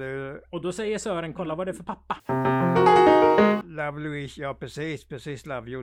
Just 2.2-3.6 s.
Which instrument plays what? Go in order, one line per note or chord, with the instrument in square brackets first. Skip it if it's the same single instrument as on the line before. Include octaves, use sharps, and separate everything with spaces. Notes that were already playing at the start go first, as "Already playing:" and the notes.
[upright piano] C3
C3
F3
[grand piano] F#4 [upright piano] A#4
[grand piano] G#4
[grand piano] F#4 [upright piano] A#4
[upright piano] D#4
A#4
G#3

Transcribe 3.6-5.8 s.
Love Louise, ja precis, precis Love you.